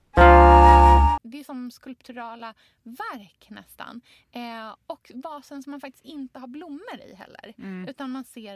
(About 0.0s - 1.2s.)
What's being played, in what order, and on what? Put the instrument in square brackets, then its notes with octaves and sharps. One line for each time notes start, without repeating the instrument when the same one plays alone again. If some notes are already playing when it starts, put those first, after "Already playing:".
[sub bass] C#2 [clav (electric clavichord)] F3 F4 [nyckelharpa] D4 G#5 [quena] A#5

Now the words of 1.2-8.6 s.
det är som skulpturala verk nästan. Eh, och vasen som man faktiskt inte har blommor i heller. Mm. Utan man ser